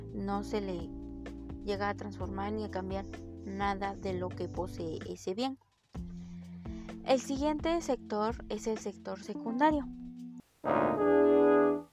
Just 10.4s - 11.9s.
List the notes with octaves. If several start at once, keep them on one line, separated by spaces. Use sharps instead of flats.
G#1 D2 A#2 A#3 C#4 D#4
E2 D4 G#4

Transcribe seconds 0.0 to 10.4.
No se le llega a transformar ni a cambiar nada de lo que posee ese bien. El siguiente sector es el sector secundario.